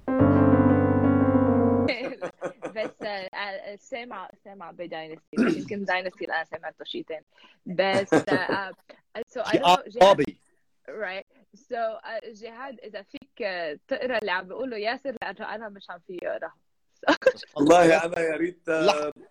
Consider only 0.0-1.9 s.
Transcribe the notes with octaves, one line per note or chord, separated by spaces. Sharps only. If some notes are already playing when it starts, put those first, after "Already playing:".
C4
G1 G2 D3 C#4
C4
B3
B3
C#4
C4
B3
A#3
A#3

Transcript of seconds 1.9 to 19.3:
بس آه، سامع سامع ب Dynasty يمكن Dynasty الآن سمعته شيء ثاني بس so I don't know جهاد طابي right. So uh, جهاد إذا آه، تقرأ اللي عم بقوله ياسر لأنه أنا مش عم في اقرا والله أنا يا ريت لحظة.